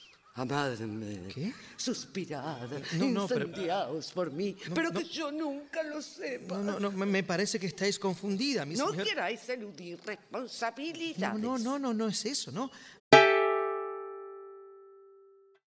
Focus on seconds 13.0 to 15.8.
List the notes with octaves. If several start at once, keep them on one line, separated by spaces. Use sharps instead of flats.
G4 A4 E5 G#5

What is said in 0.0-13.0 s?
Amadme. ¿Qué? Suspirad. No, no, pero- incendiaos por mí. No, pero que yo nunca lo sepa. No, no, no, me- parece que estáis confundida, mi No señor. queráis eludir responsabilidades. no, no, no, no es eso, ¿no?